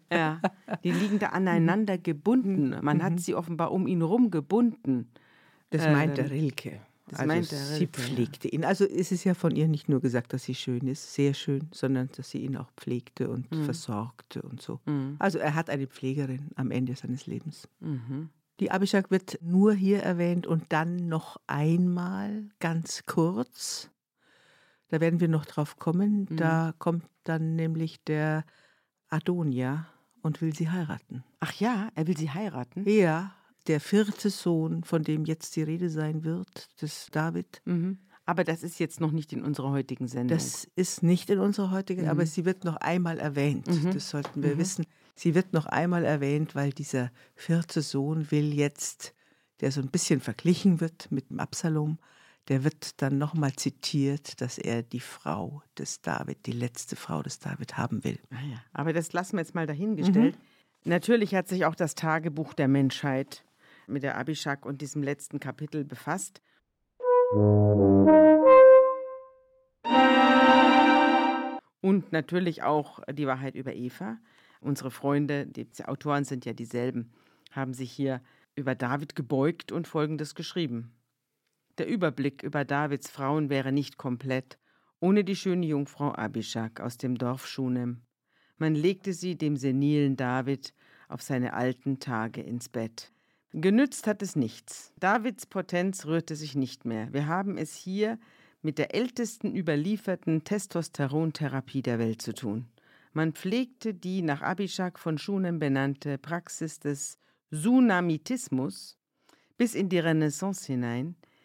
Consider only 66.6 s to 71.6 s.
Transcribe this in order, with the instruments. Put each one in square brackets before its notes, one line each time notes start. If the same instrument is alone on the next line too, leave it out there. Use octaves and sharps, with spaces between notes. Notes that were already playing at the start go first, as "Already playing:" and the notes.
[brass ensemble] B4
G#2
G2
D#4
C5
[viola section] B3 C4 D4 E4 G5 A#5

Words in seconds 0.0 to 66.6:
Ja, die liegen da aneinander gebunden. Man hat sie offenbar um ihn rum gebunden. Das Äh, meint der Rilke. das also meint der sie Rilke, ja. pflegte ihn. Also es ist ja von ihr nicht nur gesagt, dass sie schön ist, sehr schön, sondern dass sie ihn auch pflegte und Mhm. versorgte und so. Also er hat eine Pflegerin am Ende seines Lebens. Mhm. Die Abishak wird nur hier erwähnt und dann noch einmal ganz kurz. Da werden wir noch drauf kommen. Mhm. Da kommt dann nämlich der Adonia und will sie heiraten. Ach ja, er will sie heiraten. Ja, der vierte Sohn, von dem jetzt die Rede sein wird, des David. Mhm. Aber das ist jetzt noch nicht in unserer heutigen Sendung. Das ist nicht in unserer heutigen, Mhm. aber sie wird noch einmal erwähnt. Das sollten wir wissen. Sie wird noch einmal erwähnt, weil dieser vierte Sohn will jetzt, der so ein bisschen verglichen wird mit dem Absalom, der wird dann nochmal zitiert, dass er die Frau des David, die letzte Frau des David haben will. Ah ja. Aber das lassen wir jetzt mal dahingestellt. Natürlich hat sich auch das Tagebuch der Menschheit mit der Abishak und diesem letzten Kapitel befasst